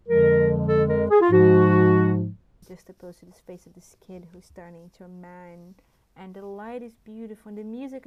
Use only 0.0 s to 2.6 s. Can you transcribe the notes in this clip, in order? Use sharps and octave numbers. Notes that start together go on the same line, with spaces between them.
F2 D3 F3 G#3 A#4
A4
A#4
G#4
F4
G#2 F3 G#3 F#4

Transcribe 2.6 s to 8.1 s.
just opposed to the face of this kid who's turning into a man and the light is beautiful and the music